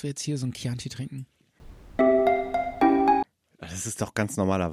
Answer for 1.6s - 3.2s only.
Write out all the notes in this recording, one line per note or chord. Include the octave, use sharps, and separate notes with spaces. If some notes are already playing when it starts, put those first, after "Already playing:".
C4 G4 E5
F5
F5
C#4 E4 G4 G5
G#5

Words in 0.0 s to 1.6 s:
wir jetzt hier so ein Chianti trinken?